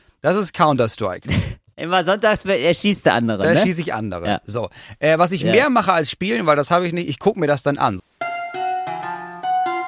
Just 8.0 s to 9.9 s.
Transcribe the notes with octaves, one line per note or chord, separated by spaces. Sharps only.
F5
F#4
E3
F3
F#5
F4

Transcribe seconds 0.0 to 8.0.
das ist Counter-Strike. Immer sonntags erschießt der andere, Da ne? schieße ich andere. Ja. So, äh, was ich Ja. mehr mache als spielen, weil das habe ich nicht, ich gucke mir das dann an.